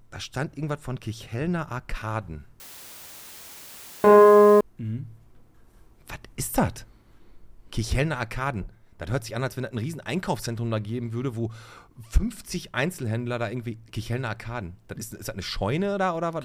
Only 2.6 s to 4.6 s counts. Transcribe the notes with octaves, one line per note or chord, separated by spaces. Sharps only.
G#3